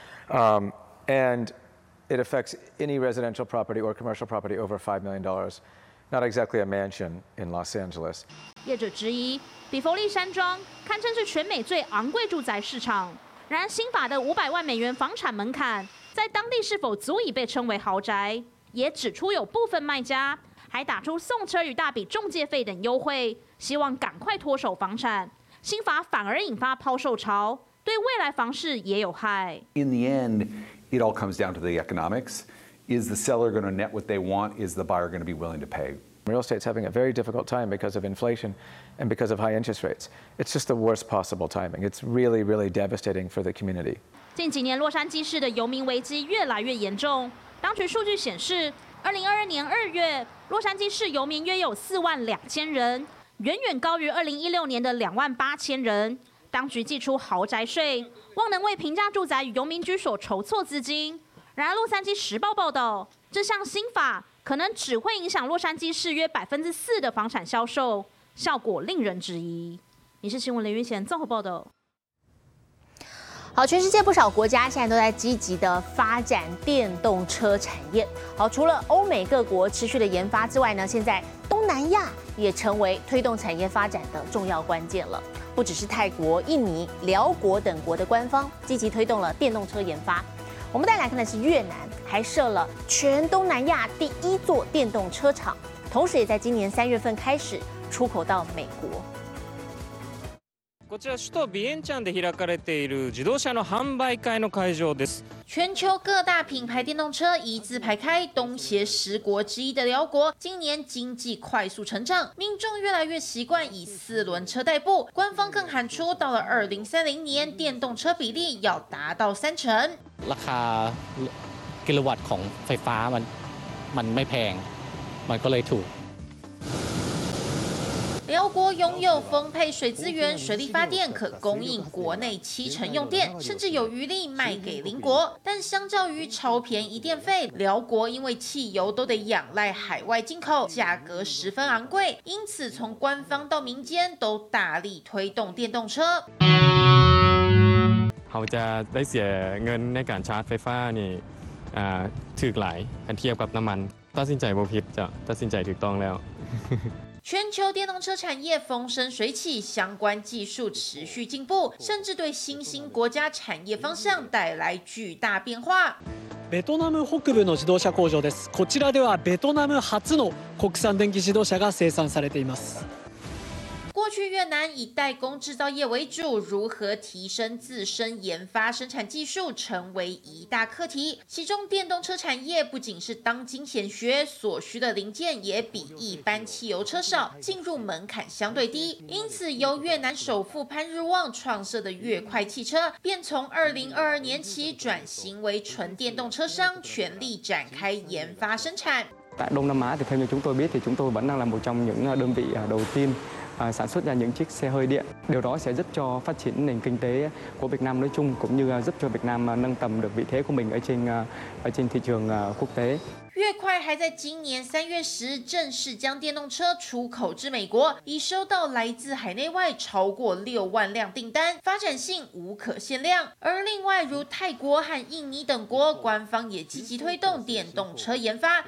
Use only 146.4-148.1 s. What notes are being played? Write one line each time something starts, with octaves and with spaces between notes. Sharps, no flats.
D#3 F#3
C#3
C#3
C3
E2
F#2
G#2
A2